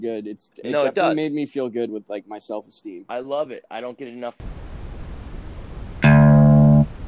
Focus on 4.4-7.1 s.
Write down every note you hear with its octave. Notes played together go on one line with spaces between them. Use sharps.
D2